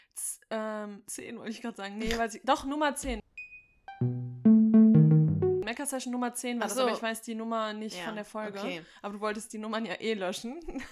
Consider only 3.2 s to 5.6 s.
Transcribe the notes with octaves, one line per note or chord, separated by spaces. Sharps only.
D#7
G5
B2
A3
A3
D#3
D#3
G2
F#4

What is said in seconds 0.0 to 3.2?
Z- Ähm, 10 wollte ich gerade sagen. Nee, weiß ich. Doch, Nummer 10.